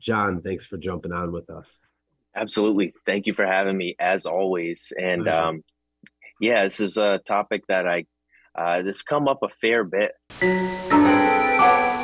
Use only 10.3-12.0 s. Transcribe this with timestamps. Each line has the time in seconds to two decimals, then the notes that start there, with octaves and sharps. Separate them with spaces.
10.42 F#3 B6
10.90 G2 A3 A#5 E6 A#6
11.05 C4 G#4 A4 B4 F#5 G5
11.59 B3 C#5 F#5 A5 D6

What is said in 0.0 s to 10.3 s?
John, thanks for jumping on with us. Absolutely. Thank you for having me as always. And um, yeah, this is a topic that I uh, this come up a fair bit